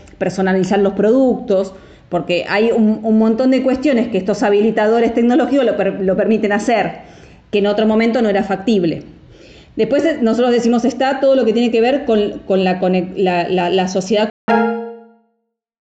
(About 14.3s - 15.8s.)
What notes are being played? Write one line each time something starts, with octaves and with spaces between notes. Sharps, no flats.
A3 A#4 F5 G#5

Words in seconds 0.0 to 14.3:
personalizar los productos, porque hay un, montón de cuestiones que estos habilitadores tecnológicos lo, permiten hacer, que en otro momento no era factible. Después eh, nosotros decimos está todo lo que tiene que ver con, la, la, sociedad